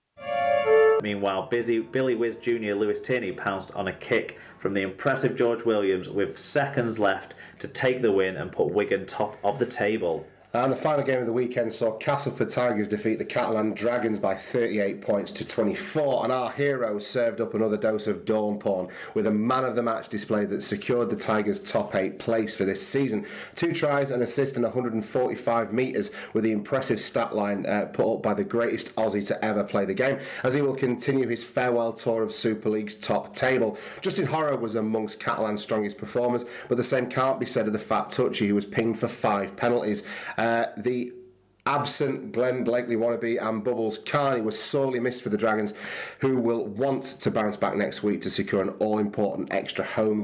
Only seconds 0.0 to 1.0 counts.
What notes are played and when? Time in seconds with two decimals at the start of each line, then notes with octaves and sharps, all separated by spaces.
0.19 C#5 D5 F5
0.66 A4